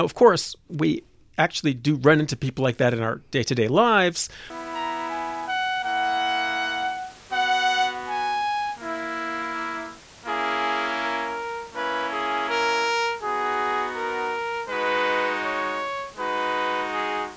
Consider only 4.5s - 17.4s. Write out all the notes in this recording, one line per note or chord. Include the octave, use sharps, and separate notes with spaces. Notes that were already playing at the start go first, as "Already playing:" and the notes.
Already playing: B3 E4
A#5
G#5
F#5
A#3 E4 F#5
B3 F#4 F#5
G#5
A#3 E4
A#3 C#4 E4 G#4
A#4
A#3 C#4 E4 B4
G#4
A#4
B3 D#4 F#4 G#4
A#4
G#3 D#4 F#4 B4
C#5
G#3 D#4 F#4 B4
G#4